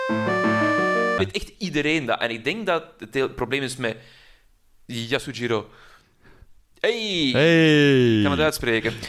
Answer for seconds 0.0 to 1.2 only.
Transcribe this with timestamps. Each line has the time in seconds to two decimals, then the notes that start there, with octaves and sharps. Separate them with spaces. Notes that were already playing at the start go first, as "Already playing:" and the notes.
Already playing: C5
0.09 A2
0.26 F#3 D5
0.44 A2
0.61 D#4
0.78 F#3
0.94 A#3